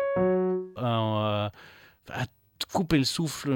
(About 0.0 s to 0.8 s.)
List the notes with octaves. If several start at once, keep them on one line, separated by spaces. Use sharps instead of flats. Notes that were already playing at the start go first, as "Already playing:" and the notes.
Already playing: C#5
F#3